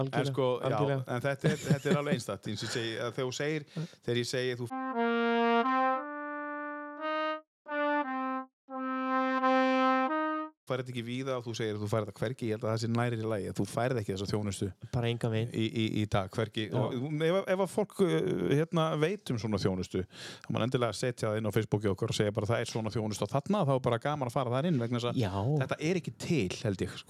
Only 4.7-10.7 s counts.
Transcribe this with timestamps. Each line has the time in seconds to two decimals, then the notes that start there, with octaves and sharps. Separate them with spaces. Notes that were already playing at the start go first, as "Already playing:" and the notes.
Already playing: C4
4.94 A#3
5.63 C4
5.97 D4
7.00 D#4
7.68 D4
8.03 C4
8.71 C4
9.40 C4
10.09 D#4